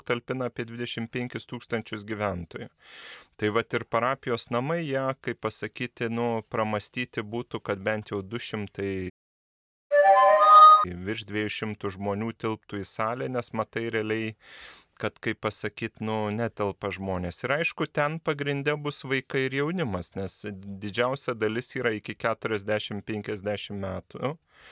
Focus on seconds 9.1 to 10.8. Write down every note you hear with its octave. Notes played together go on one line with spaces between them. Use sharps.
D5
G5
C6
D#5
D#6